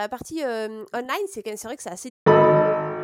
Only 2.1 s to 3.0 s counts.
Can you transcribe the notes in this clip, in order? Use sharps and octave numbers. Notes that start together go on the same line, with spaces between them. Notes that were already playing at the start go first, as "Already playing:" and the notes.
G#1 A4 D#5 B5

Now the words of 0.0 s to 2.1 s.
la partie euh, online, c'est vrai que c'est assez